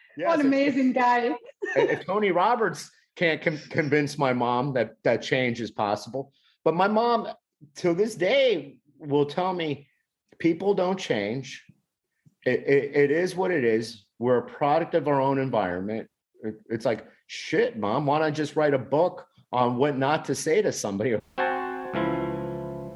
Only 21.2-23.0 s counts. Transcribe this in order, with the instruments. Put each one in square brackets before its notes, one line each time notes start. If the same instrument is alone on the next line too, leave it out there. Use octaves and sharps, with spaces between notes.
[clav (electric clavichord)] C4 F#4 C5 F#5 G#5 A5
C#2 E3 F3 E4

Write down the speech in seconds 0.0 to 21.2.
yes, what an if- amazing guy. if Tony Roberts can't con- convince my mom that that change is possible, but my mom to this day will tell me people don't change. It, it, it is what it is. We're a product of our own environment. It- it's like shit, mom. Why don't I just write a book on what not to say to somebody or